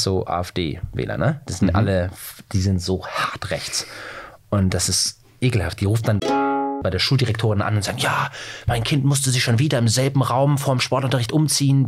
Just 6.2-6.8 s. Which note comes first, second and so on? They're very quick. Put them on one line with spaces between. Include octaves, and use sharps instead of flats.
E5 G#4 C#4